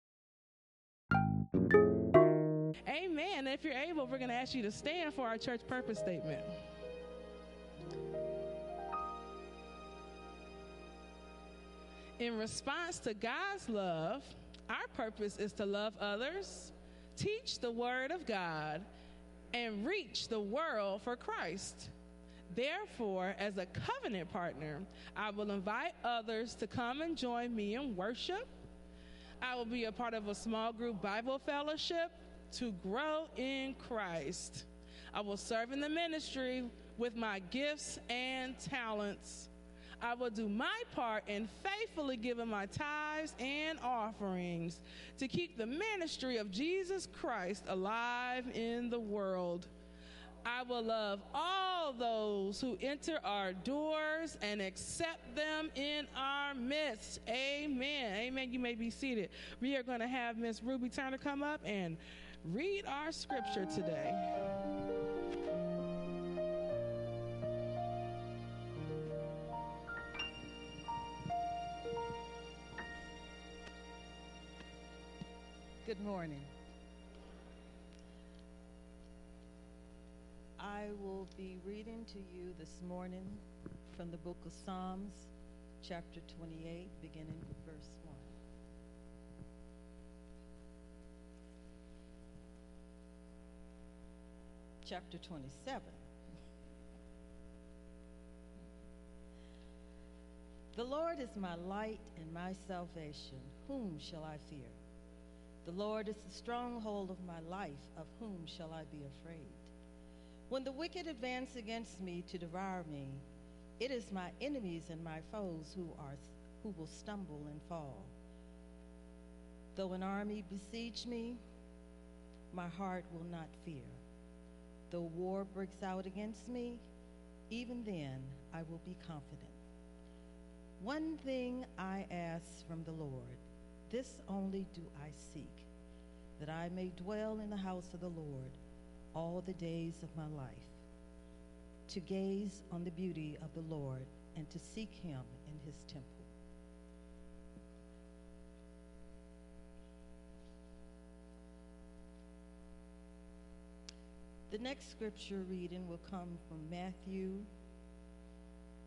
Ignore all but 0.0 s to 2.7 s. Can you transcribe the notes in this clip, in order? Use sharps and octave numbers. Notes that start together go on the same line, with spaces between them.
G#1 G5 F6
A#1 F#2
F2 A2 G#4 A6
D#3 F4 F#4 E5